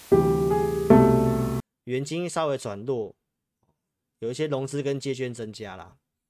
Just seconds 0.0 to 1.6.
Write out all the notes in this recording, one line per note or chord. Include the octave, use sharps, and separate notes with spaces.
D2 C3 E3 G3 G4
G#4
C2 B2 G3 A3 A4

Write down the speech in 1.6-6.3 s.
元金稍微转弱，有一些融资跟借券增加了，